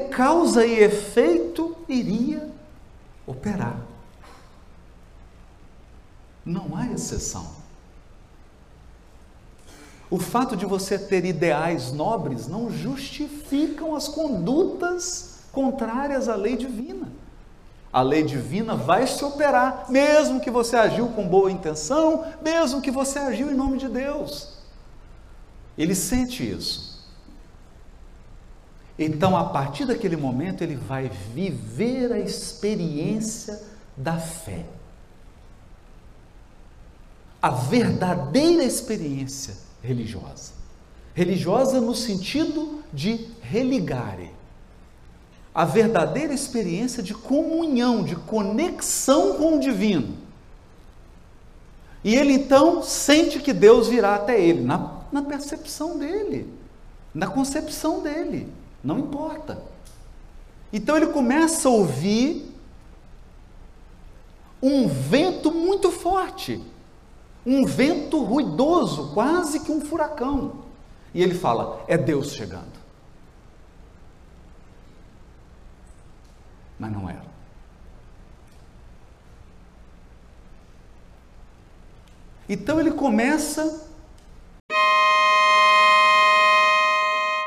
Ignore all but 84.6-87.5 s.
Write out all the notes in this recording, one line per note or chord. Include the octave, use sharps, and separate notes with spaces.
D#5 C6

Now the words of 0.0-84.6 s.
causa e efeito iria operar. Não há exceção. O fato de você ter ideais nobres não justificam as condutas contrárias à lei divina. A lei divina vai se operar, mesmo que você agiu com boa intenção, mesmo que você agiu em nome de Deus. Ele sente isso. Então, a partir daquele momento, ele vai viver a experiência da fé. A verdadeira experiência religiosa. Religiosa no sentido de religare, a verdadeira experiência de comunhão, de conexão com o divino. E ele então sente que Deus virá até ele, na, na percepção dele, na concepção dele, não importa. Então ele começa a ouvir um vento muito forte, um vento ruidoso, quase que um furacão. E ele fala: é Deus chegando. Mas não era. Então ele começa